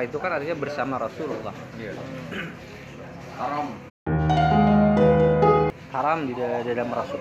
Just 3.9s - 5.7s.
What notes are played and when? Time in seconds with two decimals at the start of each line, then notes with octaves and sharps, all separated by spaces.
4.07 D#2
4.29 F#5
4.37 F5
4.51 G#3
4.67 D#5
4.96 D#2 B4
5.20 B4
5.42 D#3 G#4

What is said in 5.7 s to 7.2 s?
haram di da- dalam rasul